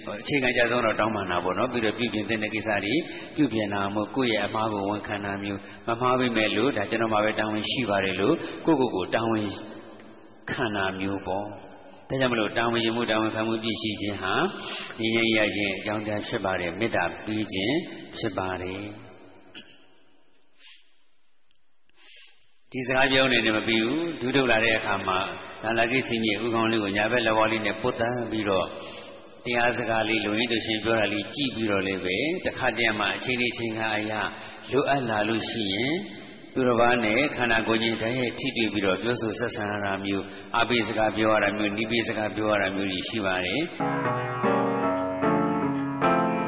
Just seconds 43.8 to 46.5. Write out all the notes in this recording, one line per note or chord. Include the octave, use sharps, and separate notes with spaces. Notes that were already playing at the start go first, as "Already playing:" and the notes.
Already playing: C#2 C#3 E3
B2
G3 A#3 C#4
F#2
D3 F3 A3 C#4
C#3
F3 A3 C4 E4